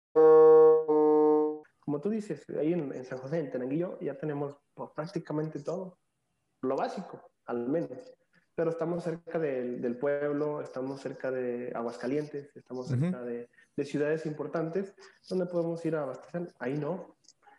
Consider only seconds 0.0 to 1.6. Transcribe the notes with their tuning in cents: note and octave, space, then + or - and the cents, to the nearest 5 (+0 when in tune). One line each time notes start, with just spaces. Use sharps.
D#3 +20
D#3 -40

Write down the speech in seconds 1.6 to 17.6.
Como tú dices, ahí en, San José, en Tenanguillo, ya tenemos pues, prácticamente todo, lo básico, al menos pero estamos cerca del pueblo, estamos cerca de Aguascalientes, estamos cerca de, ciudades importantes donde podemos ir a abastecer. Ahí no,